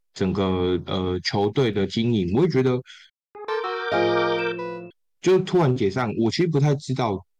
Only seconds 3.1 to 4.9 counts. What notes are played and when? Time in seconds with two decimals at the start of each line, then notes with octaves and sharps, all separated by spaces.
3.35 G#4
3.48 A4 A#4 C6 D6 G6
3.64 F#4 F#5 E6
3.92 A2 F3 G#4 D#5 F5 G#5
4.39 E7
4.59 B4